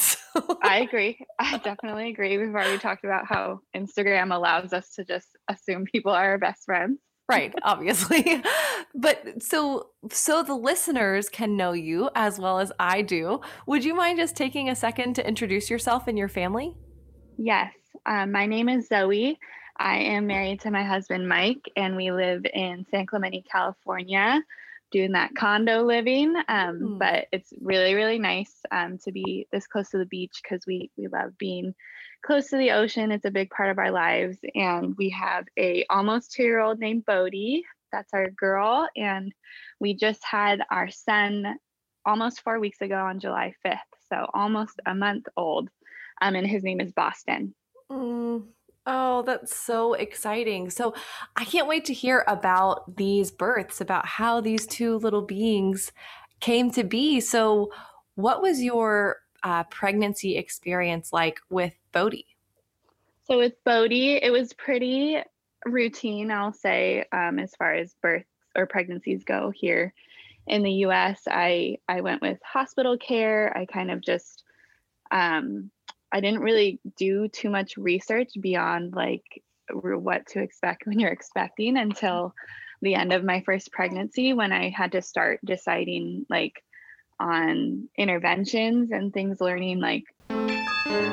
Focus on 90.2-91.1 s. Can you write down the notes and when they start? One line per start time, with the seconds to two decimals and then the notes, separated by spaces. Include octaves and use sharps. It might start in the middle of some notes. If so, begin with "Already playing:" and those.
90.30 A3 C4
90.49 A5 A6 D7
90.67 D#6 G#6
90.86 G#3 D4
90.99 A2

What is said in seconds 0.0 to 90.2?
So. I agree. I definitely agree. We've already talked about how Instagram allows us to just assume people are our best friends. Right, obviously. but so so the listeners can know you as well as I do. Would you mind just taking a second to introduce yourself and your family? Yes. Um, my name is Zoe. I am married to my husband Mike, and we live in San Clemente, California doing that condo living. Um, mm. But it's really, really nice um, to be this close to the beach because we we love being close to the ocean. It's a big part of our lives, and we have a almost two year old named Bodie. That's our girl, and we just had our son almost four weeks ago on July fifth, so almost a month old. Um, and his name is Boston. Mm, Oh, that's so exciting. So I can't wait to hear about these births, about how these two little beings came to be. So, what was your uh, pregnancy experience like with Bodie? So, with Bodie, it was pretty routine, I'll say, um, as far as births or pregnancies go here in the US. I, I went with hospital care. I kind of just um, I didn't really do too much research beyond like what to expect when you're expecting until the end of my first pregnancy when I had to start deciding like on interventions and things, learning like